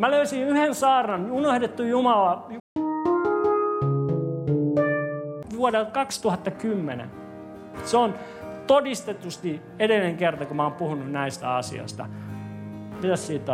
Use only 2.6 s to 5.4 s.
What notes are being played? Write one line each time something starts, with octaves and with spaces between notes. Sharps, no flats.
D#4
F4
G#4
G#4
C#3
E3
D3
D5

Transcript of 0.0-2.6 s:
Mä löysin yhden saarnan, unohdettu Jumala,